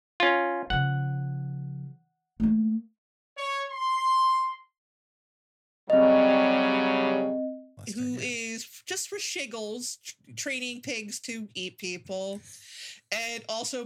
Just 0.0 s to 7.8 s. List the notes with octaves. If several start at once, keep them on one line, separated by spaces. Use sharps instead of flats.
C#4 F4
C#3 F3 F#5
A3 A#3
C#5
C6
C#3 F#3 G3 C4 D#5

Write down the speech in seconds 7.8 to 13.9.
molester. who yeah. is just for shiggles training pigs to eat people, and also